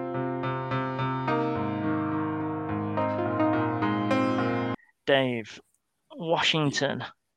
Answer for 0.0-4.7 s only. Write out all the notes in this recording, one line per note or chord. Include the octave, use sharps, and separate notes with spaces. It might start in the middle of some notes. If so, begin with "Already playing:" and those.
Already playing: C3 C4 F4
C3
C3
C3
C3
A#3 D#4
G#2
D#3
D#3
D#3
G#2
C4 D#4
F4
A#2
D#4
A#2
D#4
G#3 D#4
C4
A#2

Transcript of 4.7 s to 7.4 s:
Dave, Washington,